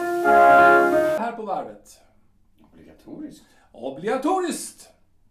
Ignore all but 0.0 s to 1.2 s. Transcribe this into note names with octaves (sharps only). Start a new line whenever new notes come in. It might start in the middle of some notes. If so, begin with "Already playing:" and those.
Already playing: F4
G#3 C#4 G#4 F5
D#4
F4
D#4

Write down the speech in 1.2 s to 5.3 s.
här på varvet. Obligatoriskt? Obligatoriskt!